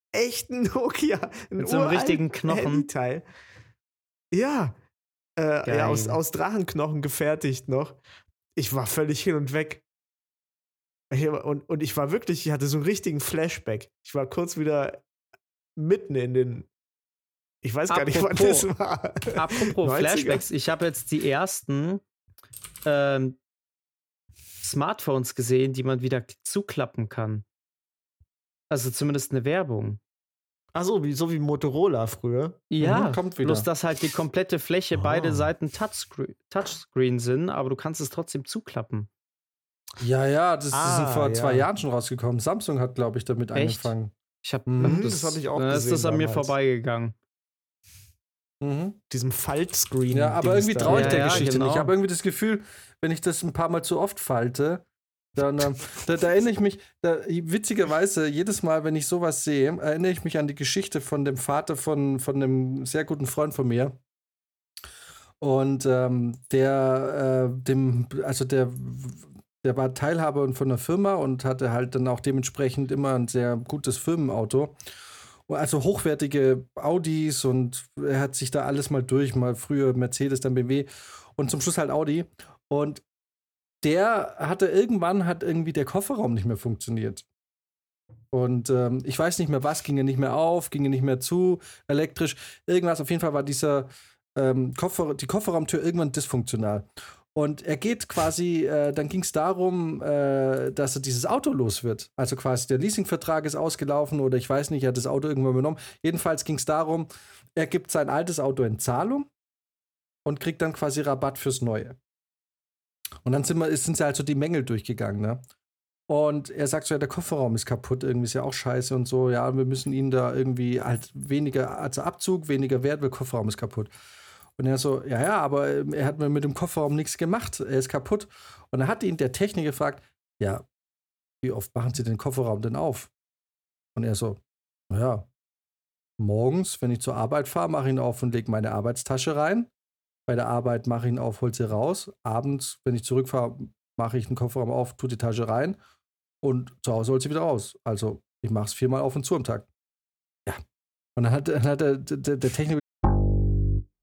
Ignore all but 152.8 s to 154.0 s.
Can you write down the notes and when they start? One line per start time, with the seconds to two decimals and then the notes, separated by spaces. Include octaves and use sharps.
153.04 G1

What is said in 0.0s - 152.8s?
echten Nokia. Mit so einem richtigen Knochen. Handyteil. Ja. Äh, ja, aus, aus Drachenknochen gefertigt noch. Ich war völlig hin und weg. Ich, und, und ich war wirklich, ich hatte so einen richtigen Flashback. Ich war kurz wieder mitten in den. Ich weiß gar nicht, wann Apropos. das war. Apropos 90er. Flashbacks, ich habe jetzt die ersten ähm, Smartphones gesehen, die man wieder zuklappen kann. Also zumindest eine Werbung. Ach so, wie, so wie Motorola früher. Ja, Mhm, kommt wieder. bloß dass halt die komplette Fläche Oh. beide Seiten Touchscreen, Touchscreen sind, aber du kannst es trotzdem zuklappen. Ja, ja, das, Ah, sind vor ja. zwei Jahren schon rausgekommen. Samsung hat, glaube ich, damit Echt? angefangen. Ich hab, Mhm, das hab ich auch ist gesehen das an mir vorbeigegangen. Mhm. Diesem Faltscreen. Ja, aber irgendwie traue ich der ja, Geschichte genau. nicht. Ich habe irgendwie das Gefühl, wenn ich das ein paar Mal zu oft falte, dann ähm, da, da erinnere ich mich, da, witzigerweise, jedes Mal, wenn ich sowas sehe, erinnere ich mich an die Geschichte von dem Vater von, von einem sehr guten Freund von mir. Und ähm, der, äh, dem, also der, der war Teilhaber von einer Firma und hatte halt dann auch dementsprechend immer ein sehr gutes Firmenauto. Also hochwertige Audis und er hat sich da alles mal durch, mal früher Mercedes, dann BMW und zum Schluss halt Audi. Und der hatte irgendwann hat irgendwie der Kofferraum nicht mehr funktioniert. Und ähm, ich weiß nicht mehr was, ging er nicht mehr auf, ging er nicht mehr zu, elektrisch, irgendwas. Auf jeden Fall war dieser ähm, Koffer, die Kofferraumtür irgendwann dysfunktional. Und er geht quasi, äh, dann ging es darum, äh, dass er dieses Auto los wird. Also quasi der Leasingvertrag ist ausgelaufen oder ich weiß nicht, er hat das Auto irgendwann übernommen. Jedenfalls ging es darum, er gibt sein altes Auto in Zahlung und kriegt dann quasi Rabatt fürs Neue. Und dann sind, wir, sind sie halt so die Mängel durchgegangen, ne? Und er sagt so, ja, der Kofferraum ist kaputt, irgendwie ist ja auch scheiße und so, ja, wir müssen ihn da irgendwie halt weniger, also Abzug, weniger Wert, weil Kofferraum ist kaputt. Und er so, ja, ja, aber ähm, er hat mir mit dem Kofferraum nichts gemacht, er ist kaputt. Und dann hat ihn der Techniker gefragt, ja, wie oft machen Sie den Kofferraum denn auf? Und er so, naja, morgens, wenn ich zur Arbeit fahre, mache ich ihn auf und lege meine Arbeitstasche rein. Bei der Arbeit mache ich ihn auf, hol sie raus. Abends, wenn ich zurückfahre, mache ich den Kofferraum auf, tue die Tasche rein und zu Hause holt sie wieder raus. Also ich mache es viermal auf und zu am Tag. Ja. Und dann hat, dann hat der, der, der Techniker